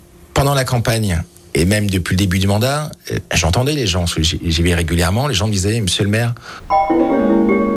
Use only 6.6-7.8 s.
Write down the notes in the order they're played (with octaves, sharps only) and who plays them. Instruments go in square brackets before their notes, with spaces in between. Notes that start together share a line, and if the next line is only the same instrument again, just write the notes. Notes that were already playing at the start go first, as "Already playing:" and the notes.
[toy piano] D#5 G5 B5
[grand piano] B3 [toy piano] E4
[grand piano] C#4
[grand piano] A#3 [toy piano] G4
[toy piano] C#5
[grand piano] G#3
[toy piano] E4
G4 C#5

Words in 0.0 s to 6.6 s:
Pendant la campagne, et même depuis le début du mandat, j'entendais les gens, j'y vais régulièrement, les gens me disaient, monsieur le maire,